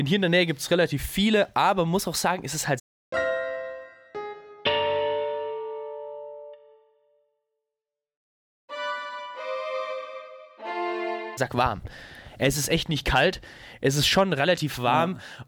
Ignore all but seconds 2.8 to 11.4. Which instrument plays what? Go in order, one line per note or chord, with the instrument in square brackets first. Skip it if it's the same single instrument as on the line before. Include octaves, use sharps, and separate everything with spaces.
[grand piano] C5 E5 F6 A#6
G#4
[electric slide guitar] A4 D5 A#5
[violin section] D5 B5 D6 F#6
C5 D#5 D6
A3 F4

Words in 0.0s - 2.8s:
Hier in der Nähe gibt es relativ viele, aber muss auch sagen, es ist halt